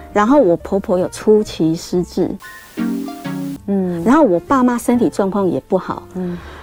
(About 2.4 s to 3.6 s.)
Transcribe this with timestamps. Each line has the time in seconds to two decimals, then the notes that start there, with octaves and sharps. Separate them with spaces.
2.42 C6 F#6 A6 A#6
2.77 F#3 A#3 C#4 D#4 G4
3.06 F5 D6
3.25 D#3 F#3 C#4